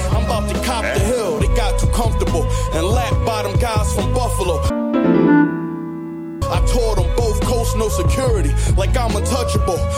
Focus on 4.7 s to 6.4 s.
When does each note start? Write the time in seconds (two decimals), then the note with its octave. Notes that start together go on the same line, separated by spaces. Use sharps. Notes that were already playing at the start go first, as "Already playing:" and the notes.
Already playing: A#3 D4
4.94 C4 E4
5.04 F3 A3
5.14 E3 G3
5.24 E3 D4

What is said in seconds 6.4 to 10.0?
I toured on both coasts, no security, like I'm untouchable.